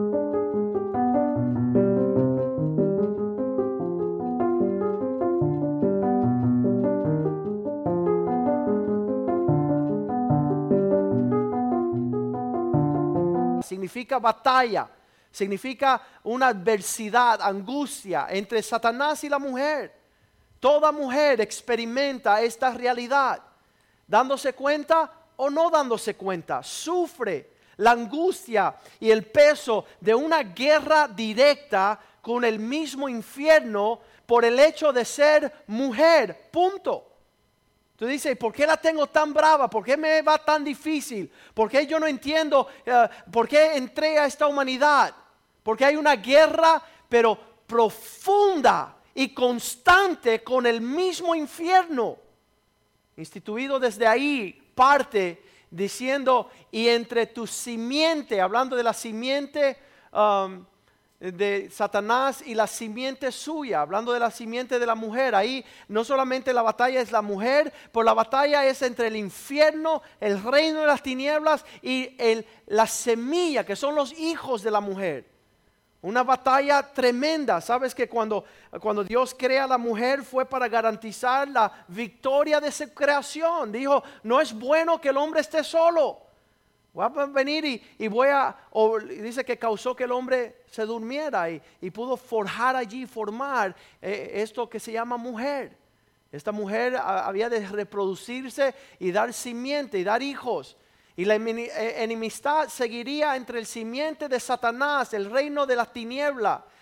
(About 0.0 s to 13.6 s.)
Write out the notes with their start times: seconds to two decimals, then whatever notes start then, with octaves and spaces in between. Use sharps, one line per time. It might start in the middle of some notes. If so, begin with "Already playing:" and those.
Already playing: G#3
0.13 D4
0.33 G#4
0.54 G#3
0.75 G4
0.94 B3
1.14 D4
1.35 B2
1.55 B2
1.75 G3
1.96 C4
2.16 C3
2.37 C4
2.58 D#3
2.78 G3
2.98 G#3
3.17 G#3
3.38 C4
3.58 G4
3.80 F3
3.99 G#4
4.20 B3
4.40 F4
4.60 G3
4.81 G#4
5.01 C4
5.21 F4
5.41 D3
5.62 D4
5.82 G3
6.02 B3
6.23 B2
6.43 B2
6.64 G3
6.84 D4
7.05 D#3
7.25 G4
7.45 G#3
7.65 D4
7.86 F3
8.06 G#4
8.27 B3
8.46 D4
8.67 G#3
8.87 G#3
9.08 C4
9.28 F4
9.48 D3
9.69 D4
9.89 G#3
10.09 B3
10.30 D3
10.50 G4
10.71 G3
10.91 D4
11.11 B2
11.31 G#4
11.52 B3
11.71 F4
11.92 B2
12.13 G#4
12.34 B3
12.54 F4
12.73 D3
12.94 F4
13.15 F3
13.34 B3